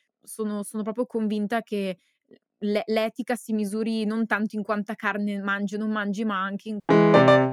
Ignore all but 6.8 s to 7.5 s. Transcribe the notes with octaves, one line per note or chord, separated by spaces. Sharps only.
E3 G#3
C3 D5
D5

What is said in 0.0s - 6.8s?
sono, sono proprio convinta che l'etica si misuri non tanto in quanta carne mangi o non mangi, ma anche in